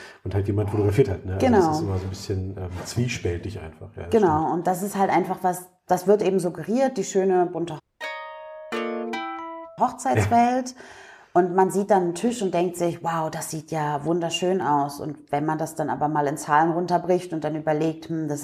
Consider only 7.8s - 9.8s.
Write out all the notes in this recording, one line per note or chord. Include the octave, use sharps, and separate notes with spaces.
C#5 D#5 A#5
A#3 D4 F4 A4 C#5 D#5
E4 G5
B5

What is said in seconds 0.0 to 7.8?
und halt jemand fotografiert hat. Ne? Also Genau. Das ist immer so ein bisschen ähm, zwiespältig einfach. Ja, Genau, und das ist halt einfach was, das wird eben suggeriert, die schöne bunte